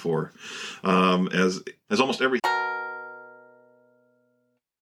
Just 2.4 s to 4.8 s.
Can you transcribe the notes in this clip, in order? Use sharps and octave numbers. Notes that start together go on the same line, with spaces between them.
B2 A#4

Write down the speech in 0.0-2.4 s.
for. Um, as as almost every